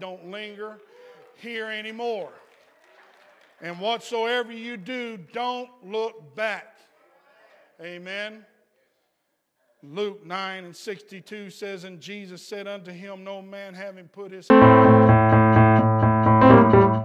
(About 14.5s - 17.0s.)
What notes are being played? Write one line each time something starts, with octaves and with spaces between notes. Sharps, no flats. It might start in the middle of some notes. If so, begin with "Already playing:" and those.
Already playing: A3 C4
A2
A2
A2
A2
A2
A2
A2
A2
C4
A2 G3 A#3
A2 G3